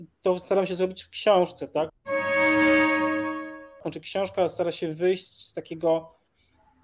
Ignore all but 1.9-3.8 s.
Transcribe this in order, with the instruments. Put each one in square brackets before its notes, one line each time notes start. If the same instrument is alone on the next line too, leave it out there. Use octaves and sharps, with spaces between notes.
[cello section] D#4 C#5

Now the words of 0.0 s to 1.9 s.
to staram się zrobić w książce, tak?